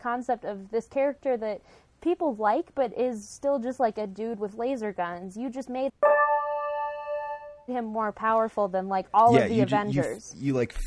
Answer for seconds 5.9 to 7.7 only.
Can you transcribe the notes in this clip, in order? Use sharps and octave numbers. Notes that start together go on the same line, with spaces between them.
D5 A5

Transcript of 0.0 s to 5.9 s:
concept of this character that people like but is still just like a dude with laser guns you just made